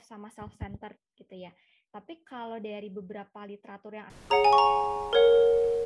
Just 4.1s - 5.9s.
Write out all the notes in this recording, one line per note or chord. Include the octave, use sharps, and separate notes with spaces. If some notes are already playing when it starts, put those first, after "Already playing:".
G#4 C#5 F#5 A#5
G#5
C#6
A#5
A#4 C#5 F#5